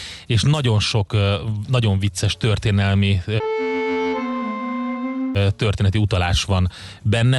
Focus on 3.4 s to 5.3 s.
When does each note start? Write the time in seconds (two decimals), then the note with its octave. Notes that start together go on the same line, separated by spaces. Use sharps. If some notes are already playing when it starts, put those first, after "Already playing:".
Already playing: A4
3.58 C4
3.72 C4
3.87 C4
4.14 B3 C5
4.43 A3
4.58 B3
5.01 C4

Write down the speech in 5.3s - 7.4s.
történeti utalás van benne.